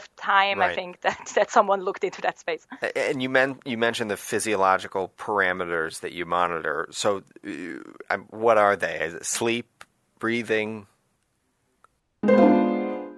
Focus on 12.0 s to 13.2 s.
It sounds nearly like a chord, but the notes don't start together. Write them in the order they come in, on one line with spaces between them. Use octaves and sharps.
G#3 C5 B3 F4 D4